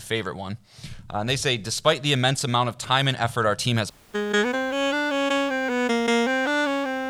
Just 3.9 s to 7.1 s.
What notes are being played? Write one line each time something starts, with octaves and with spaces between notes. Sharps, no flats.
G#3
G#3
B3
C4
C#4
D4
C#4
C#4
C4
B3
A#3
A#3
C4
D4
C#4
C4